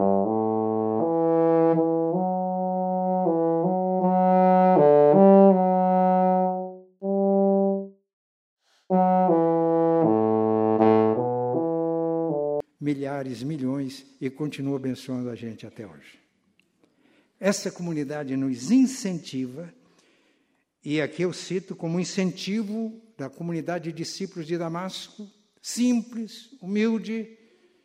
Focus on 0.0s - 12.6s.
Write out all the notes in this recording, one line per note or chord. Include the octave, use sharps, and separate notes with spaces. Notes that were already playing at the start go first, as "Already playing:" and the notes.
Already playing: G2
A2
E3
E3
F#3
E3
F#3
F#3
D3
G3
F#3
G3
F#3
E3
A2
A2
B2
E3
D3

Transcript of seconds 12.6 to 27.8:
milhares, milhões e continua abençoando a gente até hoje. Essa comunidade nos incentiva, e aqui eu cito como incentivo da comunidade de discípulos de Damasco, simples, humilde,